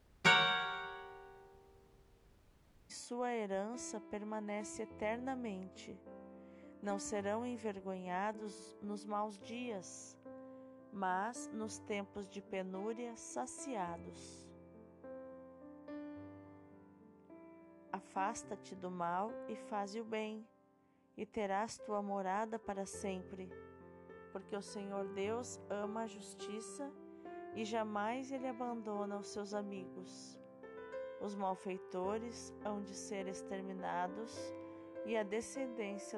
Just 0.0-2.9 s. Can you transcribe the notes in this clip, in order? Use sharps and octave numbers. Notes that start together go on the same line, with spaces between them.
G4 A#4 C#5 F#5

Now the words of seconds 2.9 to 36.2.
sua herança permanece eternamente. Não serão envergonhados nos maus dias, mas nos tempos de penúria saciados. Afasta-te do mal e faze o bem, e terás tua morada para sempre. Porque o Senhor Deus ama a justiça e jamais ele abandona os seus amigos. Os malfeitores hão de ser exterminados e a descendência